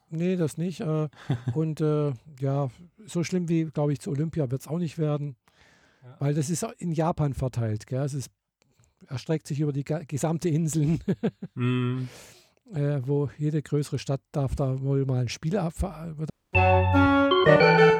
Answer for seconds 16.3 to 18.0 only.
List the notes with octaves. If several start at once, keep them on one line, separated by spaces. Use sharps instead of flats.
F#2 F#3 A5
C#4
F#4 C6
D#3 F#3 D4 D#5
E3 A4 G5 F#6
A4